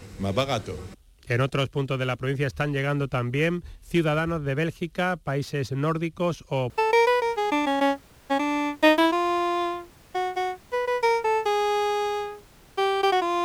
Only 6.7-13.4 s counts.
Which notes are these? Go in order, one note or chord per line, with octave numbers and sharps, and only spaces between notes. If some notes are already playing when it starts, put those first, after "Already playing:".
A4
A#4
B4
A#4
G#4
D4
C#4
C#4
C#4
D4
D#4
E4
F4
F#4
F#4
B4
B4
A#4
A4
G#4
G4
G4
F#4
F4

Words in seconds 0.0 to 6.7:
más barato. En otros puntos de la provincia están llegando también ciudadanos de Bélgica, países nórdicos o